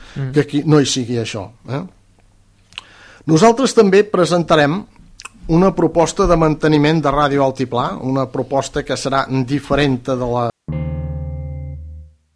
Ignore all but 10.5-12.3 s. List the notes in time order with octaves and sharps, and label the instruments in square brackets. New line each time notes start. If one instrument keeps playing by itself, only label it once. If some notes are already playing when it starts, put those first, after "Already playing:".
[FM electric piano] D#2 [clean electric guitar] C#3 C5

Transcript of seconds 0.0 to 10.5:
Mm. que aquí no hi sigui això. Eh? Nosaltres també presentarem una proposta de manteniment de ràdio altiplà, una proposta que serà diferent de la,